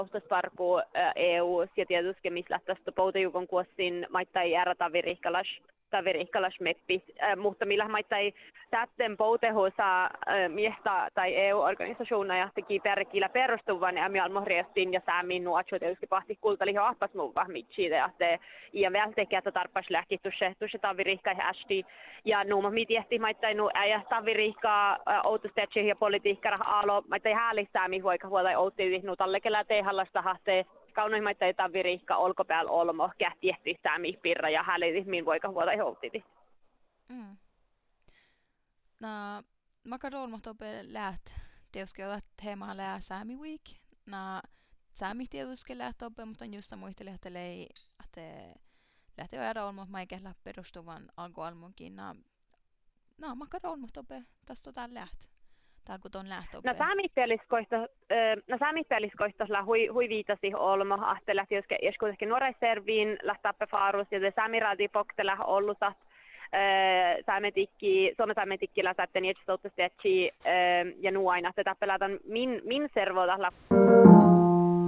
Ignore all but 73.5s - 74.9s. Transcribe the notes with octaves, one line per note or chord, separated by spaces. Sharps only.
G3 A#3
G3 A#3
F3 G#3
F3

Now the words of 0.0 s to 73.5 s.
ostas parku EU ja tietysti missä tästä poutejukon kuossin maittai ära tabiri meppis, äh, mutta millä maittai tätten poutehosa äh, tai EU-organisationer ja teki perkillä perustuvan ja miel mohriestin ja säämin nuotsu tietysti pahti kultali ahpas muu vahmitsi ja te ja vältekkä että tarpas lähti tusse tusse taverikka ja ästi ja nuuma mi tiehti maittai nu äjä taverikka outustetsi ja politiikka alo maittai häälissäämi voika huolta outti nu tallekellä tehallasta hahte kaunoimmat ei virikka olkopäällä olmo, kähtiehti säämi pirra ja häli, min voika huolta houtiti. Mm. No, maka olmo tope läht, teoske otat teema lää säämi week. No, säämi tietysti läht tope, mutta just muisteli, että lei, että olmo, mä eikä perustuvan alkualmunkin. No, no maka olmo tope, tästä tota läht tai kun on lähtöopea? No saamispeliskoista, no saamispeliskoista hui, hui viitasi olmo, ahtella, jos joskus ehkä nuoraiserviin lähtäpä faarus, ja se saamiradi poktela ollusat, saametikki, Suomen saametikki lähtätten jätstouttastetsi ja nu aina, että tappelataan min, min servoilla